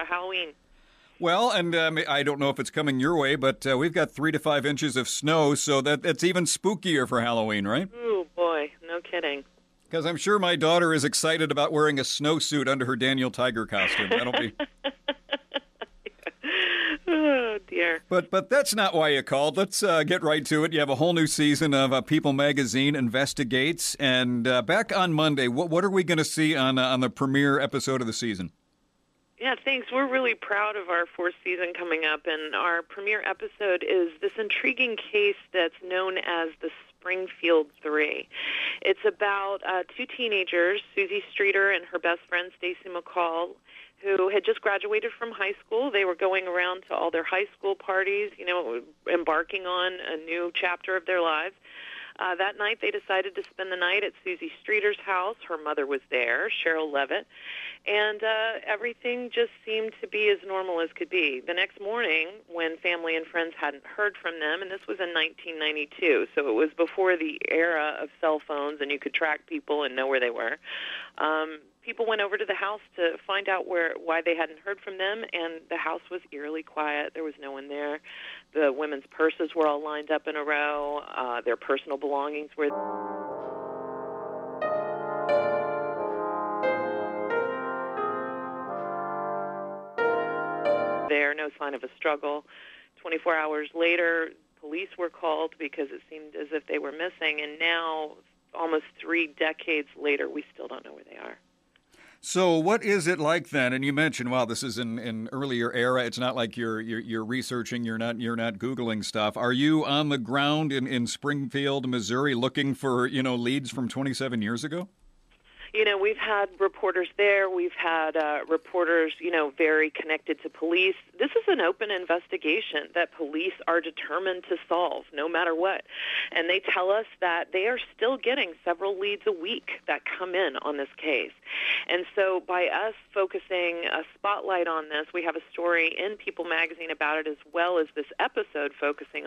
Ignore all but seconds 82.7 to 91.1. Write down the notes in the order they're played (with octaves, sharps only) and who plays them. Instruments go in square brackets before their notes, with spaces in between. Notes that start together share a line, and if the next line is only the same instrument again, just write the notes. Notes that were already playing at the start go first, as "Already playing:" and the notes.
Already playing: [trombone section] G#2 G3 D4
F2 C3 D#3 G#3
[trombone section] D3 G#3 D4 F4 [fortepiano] D#5
[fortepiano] D5
[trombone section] G#2 F3 G#3
[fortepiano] C5
[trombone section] C3 F3 C4 [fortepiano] A#4
[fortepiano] G#4
[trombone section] D3 G3 D4 F4
[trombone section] D#3 G#3 C4 F4 [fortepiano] A#4
[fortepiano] D5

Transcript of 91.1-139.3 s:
there. No sign of a struggle. 24 hours later police were called because it seemed as if they were missing and now almost 3 decades later we still don't know where they are so, what is it like then? And you mentioned, well, this is in an earlier era. It's not like you're, you're, you're researching. You're not you're not googling stuff. Are you on the ground in in Springfield, Missouri, looking for you know leads from 27 years ago? You know, we've had reporters there. We've had uh, reporters, you know, very connected to police. This is an open investigation that police are determined to solve, no matter what. And they tell us that they are still getting several leads a week that come in on this case. And so, by us focusing a spotlight on this, we have a story in People Magazine about it, as well as this episode focusing